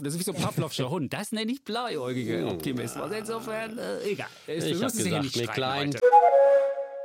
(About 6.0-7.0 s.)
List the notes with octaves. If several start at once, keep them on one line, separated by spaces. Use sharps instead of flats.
B4
G#5
F5
C#5